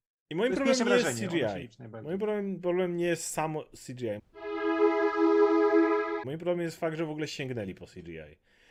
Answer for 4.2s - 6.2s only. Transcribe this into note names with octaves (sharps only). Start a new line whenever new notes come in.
E4 G#4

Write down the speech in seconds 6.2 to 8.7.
Moim problemem jest fakt, że w ogóle sięgnęli po CGI.